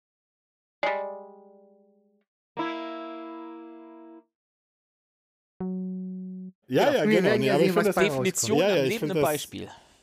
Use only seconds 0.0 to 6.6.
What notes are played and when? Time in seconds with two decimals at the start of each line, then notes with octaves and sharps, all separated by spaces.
0.83 G3 G#3 D5
2.57 A#3 E4
5.60 F#3